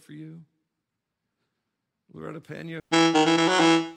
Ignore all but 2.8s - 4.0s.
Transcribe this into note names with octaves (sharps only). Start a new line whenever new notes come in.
E3
D#3
E3
E3
F#3
E3